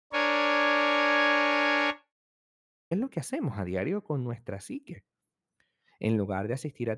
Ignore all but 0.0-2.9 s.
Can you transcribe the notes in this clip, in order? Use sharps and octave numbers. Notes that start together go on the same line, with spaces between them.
D4 A#4 C#5 G#5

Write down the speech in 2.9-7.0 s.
es lo que hacemos a diario con nuestra psique. En lugar de asistir a